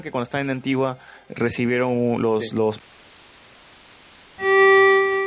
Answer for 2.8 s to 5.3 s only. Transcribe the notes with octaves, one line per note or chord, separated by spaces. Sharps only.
G4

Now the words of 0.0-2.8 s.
que cuando estaban en Antigua recibieron, los, los